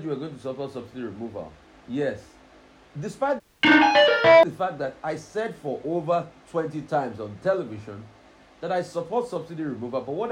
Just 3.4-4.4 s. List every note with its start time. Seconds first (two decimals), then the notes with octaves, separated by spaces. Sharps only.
3.65 D4 D#4
3.82 G#5
3.95 D5
4.08 A#4
4.24 E4